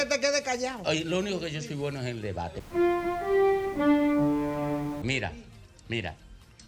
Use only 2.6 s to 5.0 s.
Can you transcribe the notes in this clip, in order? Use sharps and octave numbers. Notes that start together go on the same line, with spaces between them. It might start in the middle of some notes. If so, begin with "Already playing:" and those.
F4
G4
D4
D3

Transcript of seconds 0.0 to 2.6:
que te quede callado. Oye, lo único que yo soy bueno es el debate.